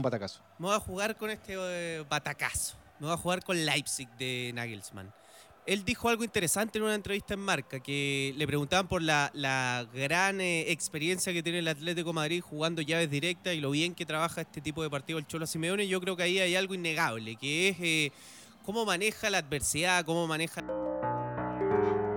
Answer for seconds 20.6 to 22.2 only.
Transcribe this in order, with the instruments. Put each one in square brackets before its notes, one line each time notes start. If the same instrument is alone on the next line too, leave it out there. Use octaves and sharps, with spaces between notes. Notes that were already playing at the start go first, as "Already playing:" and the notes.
Already playing: [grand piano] B1
[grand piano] D#4 [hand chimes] C5
[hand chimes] D5
[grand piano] B2
B1
[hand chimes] G4
[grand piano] G#2 [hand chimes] G#4